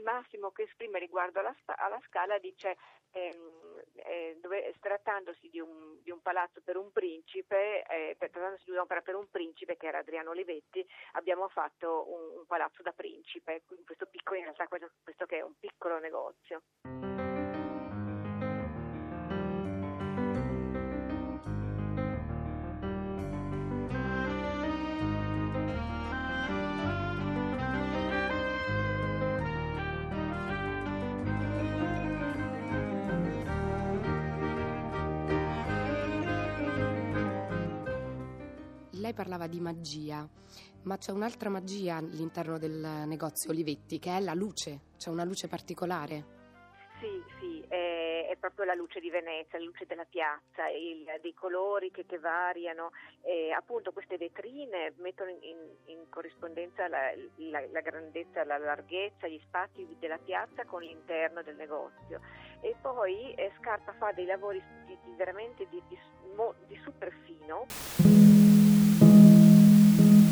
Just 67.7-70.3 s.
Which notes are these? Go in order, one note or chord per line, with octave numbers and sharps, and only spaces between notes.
F3
E3 G#3
E3 G#3
E3 G#3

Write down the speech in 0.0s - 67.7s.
massimo che esprime riguardo alla, alla scala dice ehm, eh, dove, trattandosi di un, di un, palazzo per un principe, eh, trattandosi di un'opera per un principe che era Adriano Olivetti, abbiamo fatto un, un palazzo da principe, questo piccolo, in realtà questo, questo che è un piccolo negozio. Lei parlava di magia, ma c'è un'altra magia all'interno del negozio Olivetti che è la luce, c'è una luce particolare. Sì, sì, è, è, proprio la luce di Venezia, la luce della piazza, il, dei colori che, che variano, e appunto queste vetrine mettono in, in, in corrispondenza la, la, la, grandezza, la larghezza, gli spazi della piazza con l'interno del negozio e poi eh, Scarpa fa dei lavori di, di veramente di, di, di, super fino